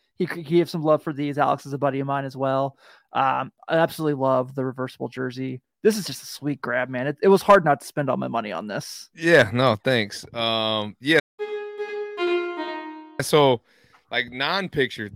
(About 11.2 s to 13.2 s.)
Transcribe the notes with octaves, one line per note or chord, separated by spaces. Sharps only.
G#4
G#4
F4
D#4